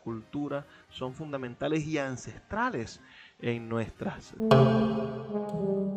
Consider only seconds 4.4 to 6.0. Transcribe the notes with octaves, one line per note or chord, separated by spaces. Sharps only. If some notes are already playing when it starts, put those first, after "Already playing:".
Already playing: A3
C3
G#3
G3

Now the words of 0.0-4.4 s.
cultura son fundamentales y ancestrales en nuestras